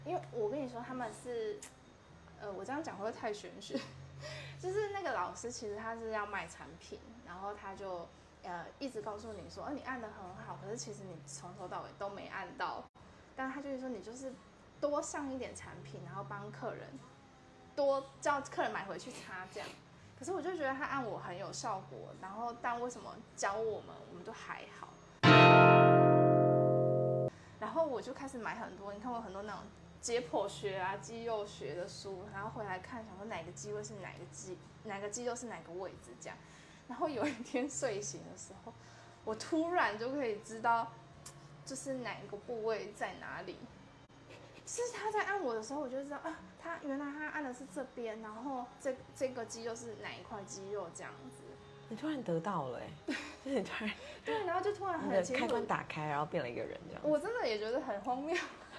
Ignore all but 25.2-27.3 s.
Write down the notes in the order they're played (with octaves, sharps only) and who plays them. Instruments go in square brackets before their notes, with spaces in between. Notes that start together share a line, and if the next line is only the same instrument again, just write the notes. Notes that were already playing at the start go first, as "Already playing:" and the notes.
[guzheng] C3 F3 A3 D#4 A4 A#4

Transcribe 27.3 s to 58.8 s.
然后我就开始买很多，你看我很多那种。解剖学啊，肌肉学的书，然后回来看，想说哪个肌位是哪个肌，哪个肌肉是哪个位置这样。然后有一天睡醒的时候，我突然就可以知道，就是哪一个部位在哪里。是他在按我的时候，我就知道啊，他原来他按的是这边，然后这这个肌肉是哪一块肌肉这样子。你突然得到了哎， 对，突然 对，然后就突然很开关打开，然后变了一个人这样。我真的也觉得很荒谬，